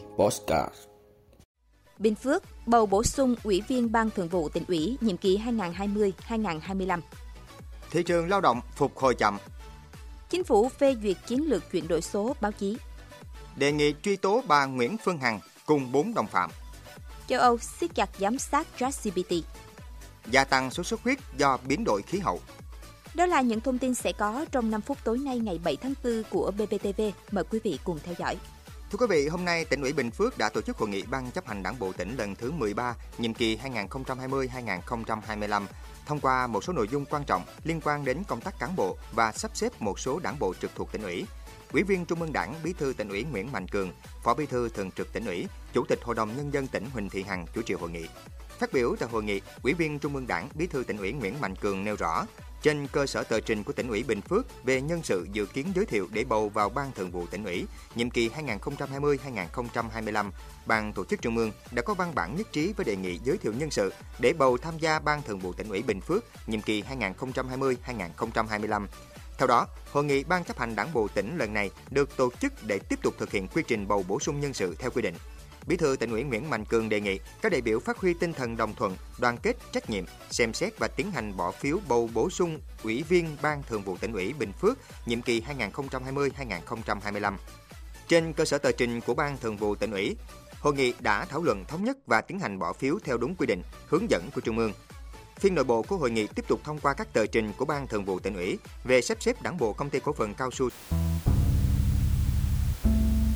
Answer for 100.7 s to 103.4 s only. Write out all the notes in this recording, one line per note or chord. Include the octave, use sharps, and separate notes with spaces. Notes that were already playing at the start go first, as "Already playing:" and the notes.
E2
D#1 C2 G2 C#3
F#1 C2 A3